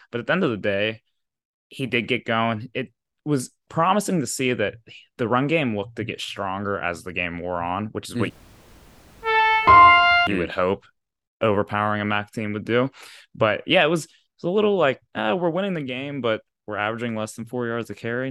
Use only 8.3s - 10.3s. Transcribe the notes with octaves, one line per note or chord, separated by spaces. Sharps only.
A4
F5 C6